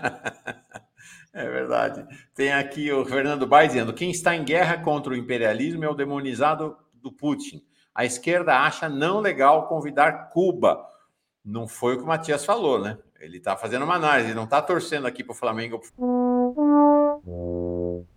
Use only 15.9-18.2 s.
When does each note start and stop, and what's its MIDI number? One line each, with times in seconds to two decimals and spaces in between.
16.01 16.46 59
16.58 17.12 62
17.26 17.98 41